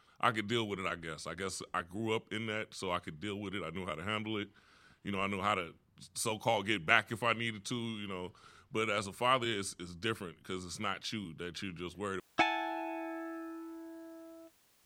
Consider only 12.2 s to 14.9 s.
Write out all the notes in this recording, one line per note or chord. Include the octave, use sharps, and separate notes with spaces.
E4 F#5 G#5 A5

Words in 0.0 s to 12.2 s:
I could deal with it. I guess. I guess I grew up in that, so I could deal with it. I knew how to handle it. You know, I knew how to so called get back if I needed to. You know, but as a father, it's it's different because it's not you that you're just worried